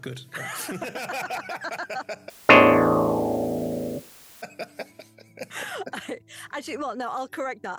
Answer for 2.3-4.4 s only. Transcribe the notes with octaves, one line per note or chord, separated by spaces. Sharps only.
A1 E2 D4 C5 C#5 D#5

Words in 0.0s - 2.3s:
Good.